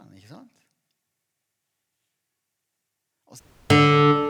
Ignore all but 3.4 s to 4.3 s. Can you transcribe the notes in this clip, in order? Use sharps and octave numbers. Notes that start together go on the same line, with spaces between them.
D3